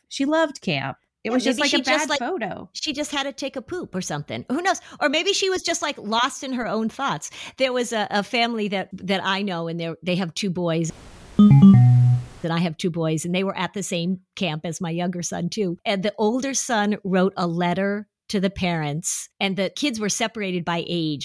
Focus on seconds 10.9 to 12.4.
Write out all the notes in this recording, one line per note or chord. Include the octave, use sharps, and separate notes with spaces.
G#3
C#3
G3
B2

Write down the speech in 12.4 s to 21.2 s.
and I have two boys, and they were at the same camp as my younger son too. And the older son wrote a letter to the parents and the kids were separated by age.